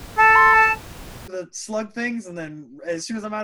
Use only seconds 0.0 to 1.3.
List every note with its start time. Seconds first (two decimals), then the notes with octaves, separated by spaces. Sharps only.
0.18 A4 A5
0.36 C6
0.53 A5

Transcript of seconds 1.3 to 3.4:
the slug things, and then as soon as I'm out